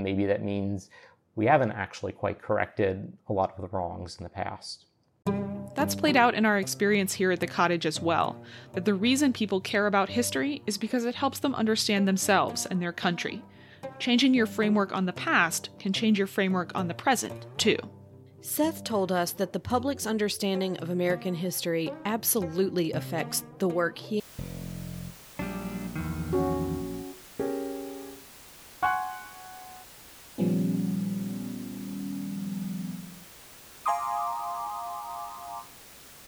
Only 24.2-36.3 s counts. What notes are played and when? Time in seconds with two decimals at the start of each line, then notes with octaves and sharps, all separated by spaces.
24.38 F1
25.39 A#1 F#3 G3 D4
25.96 E2 D#3
26.33 C#4 F#4
27.39 C#4 G4 G#4 A#4
28.83 F#5 G#5 C6 C#6 F#6
30.38 A#2 D#3 F3 G3 B3 C#4
33.86 F5 G#5 A#5 C6 D6 D#6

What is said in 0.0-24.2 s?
maybe that means we haven't actually quite corrected a lot of the wrongs in the past. That's played out in our experience here at the cottage as well. That the reason people care about history is because it helps them understand themselves and their country. Changing your framework on the past can change your framework on the present, too. Seth told us that the public's understanding of American history absolutely affects the work he